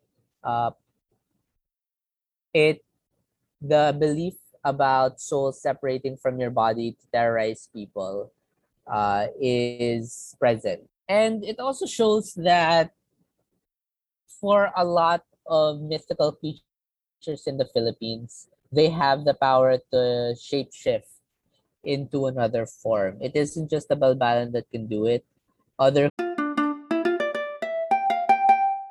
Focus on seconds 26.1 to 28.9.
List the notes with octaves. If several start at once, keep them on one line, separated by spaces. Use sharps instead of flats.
F4
D4
D4
E4
F4
D5
D5
E5
G5
F5
G5
G5